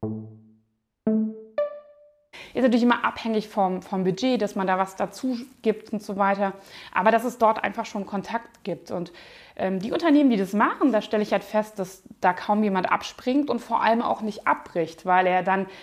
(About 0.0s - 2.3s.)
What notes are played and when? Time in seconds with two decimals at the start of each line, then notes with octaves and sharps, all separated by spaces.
0.03 A2
1.07 A3
1.58 D5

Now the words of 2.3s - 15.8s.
Ist natürlich immer abhängig vom, vom Budget, dass man da was dazu gibt und so weiter. Aber dass es dort einfach schon Kontakt gibt. Und die Unternehmen, die das machen, da stelle ich halt fest, dass da kaum jemand abspringt und vor allem auch nicht abbricht, weil er dann